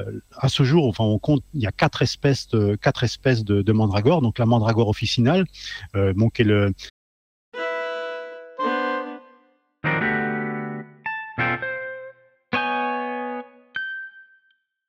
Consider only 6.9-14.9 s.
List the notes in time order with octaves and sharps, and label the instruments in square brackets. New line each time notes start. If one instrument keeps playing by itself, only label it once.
[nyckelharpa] E4 B4
[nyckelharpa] B3 D4 [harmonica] C5
[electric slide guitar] D#3 F3 F#3 C4 D4 A#4
D3 A3 B3 F#4 G4
A5
B2 C#4 F4 A4 A#4 G5
C5
[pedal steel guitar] B3 C#5 D#5 G#5 G6
G6